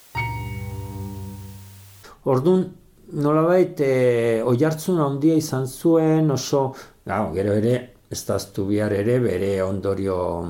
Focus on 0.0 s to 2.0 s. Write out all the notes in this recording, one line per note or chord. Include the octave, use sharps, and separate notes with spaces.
C#2 G2 A#2 C#3 A#5 C#7